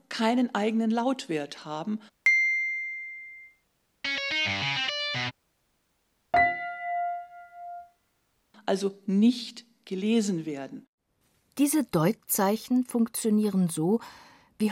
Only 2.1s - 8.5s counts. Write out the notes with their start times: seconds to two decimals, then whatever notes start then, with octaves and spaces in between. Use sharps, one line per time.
2.26 C7
4.05 C#4
4.18 C#5
4.32 D#4
4.46 G2
4.62 C#3
4.77 C4
4.89 D5
5.15 B2
6.34 F5 B6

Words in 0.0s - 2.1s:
keinen eigenen Lautwert haben,